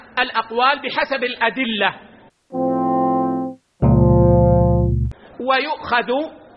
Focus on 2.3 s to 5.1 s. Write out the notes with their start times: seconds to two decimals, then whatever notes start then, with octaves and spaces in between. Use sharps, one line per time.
2.53 A2 F3 C4
3.82 C#2 A#2 F3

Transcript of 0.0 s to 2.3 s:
الأقوال بحسب الأدلة